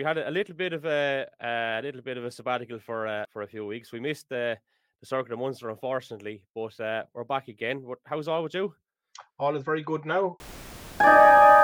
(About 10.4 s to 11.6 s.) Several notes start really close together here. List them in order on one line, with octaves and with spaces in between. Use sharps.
G#5 D5 D#4